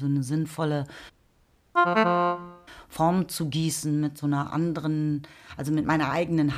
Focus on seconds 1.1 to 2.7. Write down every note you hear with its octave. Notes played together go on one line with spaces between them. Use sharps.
F4
F3
A3
F3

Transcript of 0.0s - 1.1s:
so eine sinnvolle